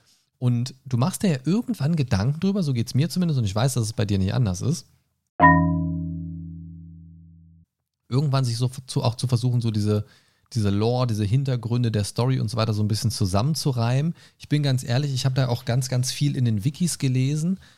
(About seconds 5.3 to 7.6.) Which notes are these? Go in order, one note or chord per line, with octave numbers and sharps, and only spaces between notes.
F2 E3 C#4 B5 A#6